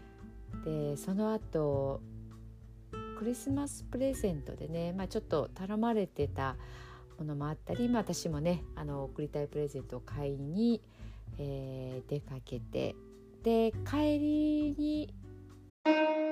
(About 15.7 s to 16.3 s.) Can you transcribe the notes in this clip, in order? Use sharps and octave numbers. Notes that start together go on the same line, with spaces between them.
D#4